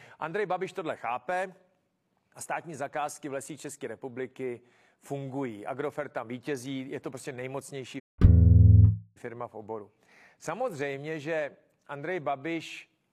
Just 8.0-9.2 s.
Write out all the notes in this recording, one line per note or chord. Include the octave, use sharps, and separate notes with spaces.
E2 G#2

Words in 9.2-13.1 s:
firma v oboru. Samozřejmě, že Andrej Babiš